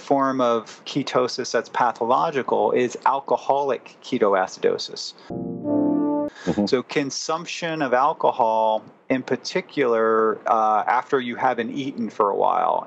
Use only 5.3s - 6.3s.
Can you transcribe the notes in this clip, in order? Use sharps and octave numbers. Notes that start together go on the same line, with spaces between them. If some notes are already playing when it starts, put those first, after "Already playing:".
Already playing: C2 A#2 F3
A2 F3 A3 C4 D4